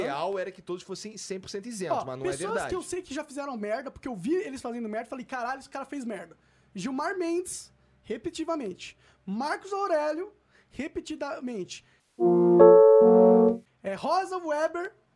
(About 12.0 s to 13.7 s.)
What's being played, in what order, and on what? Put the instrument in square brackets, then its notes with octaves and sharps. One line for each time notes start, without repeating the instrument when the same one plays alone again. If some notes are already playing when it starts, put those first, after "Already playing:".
[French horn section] F3 A#3 F4
[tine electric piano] A4 C#5
[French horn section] F#3 A#3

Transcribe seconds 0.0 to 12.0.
ideal era que todos fossem 100% isentos, Ó, mas não é pessoas verdade. que eu sei que já fizeram merda, porque eu vi eles fazendo merda, falei, caralho, esse cara fez merda. Gilmar Mendes, repetitivamente. Marcos Aurélio, repetidamente.